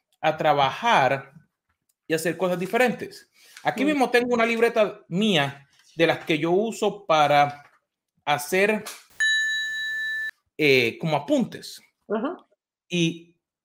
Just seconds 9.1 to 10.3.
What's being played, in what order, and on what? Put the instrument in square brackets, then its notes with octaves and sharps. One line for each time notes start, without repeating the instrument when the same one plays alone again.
[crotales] A6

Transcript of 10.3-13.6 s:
eh, como apuntes. Y